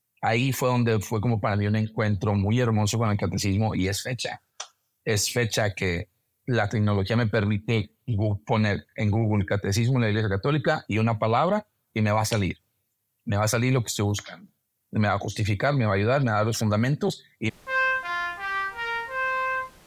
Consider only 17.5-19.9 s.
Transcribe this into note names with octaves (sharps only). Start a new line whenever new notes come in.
C5
F4
G4
A#4
C5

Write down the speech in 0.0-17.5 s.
ahí fue donde fue como para mí un encuentro muy hermoso con el catecismo y es fecha. Es fecha que la tecnología me permite poner en Google Catecismo de la Iglesia Católica y una palabra y me va a salir. Me va a salir lo que estoy buscando. Me va a justificar, me va a ayudar, me va a dar los fundamentos y